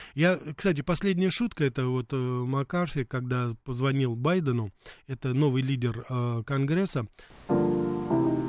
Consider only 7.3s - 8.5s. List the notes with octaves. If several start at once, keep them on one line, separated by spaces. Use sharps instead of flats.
G2 D3 F3 A#3 F4
D2 C3 E3 E4
D#4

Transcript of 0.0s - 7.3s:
Я, кстати, последняя шутка, это вот э, Маккарти, когда позвонил Байдену, это новый лидер э, Конгресса,